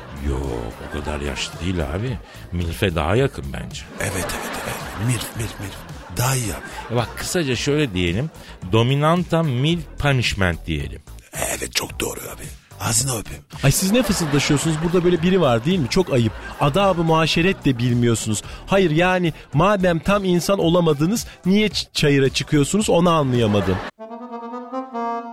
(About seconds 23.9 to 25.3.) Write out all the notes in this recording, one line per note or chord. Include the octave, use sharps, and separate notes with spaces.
A3
A#3
B3
A#3
A#3
B3
C4
A#3